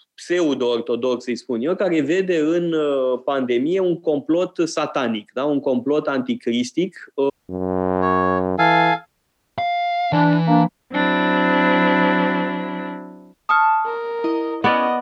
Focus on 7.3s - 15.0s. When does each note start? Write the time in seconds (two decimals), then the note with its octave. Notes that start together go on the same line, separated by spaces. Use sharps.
7.50 F#2
8.02 C#5
8.58 E3 A4 F5 G#5
9.58 F5
10.13 E3 D4
10.48 A#3 D4
10.92 F#3 C4 D4 E4
13.49 A5 C#6 D#6 F6
13.86 A#4
14.24 E4 D#5
14.64 B3 C#4 D5 D#5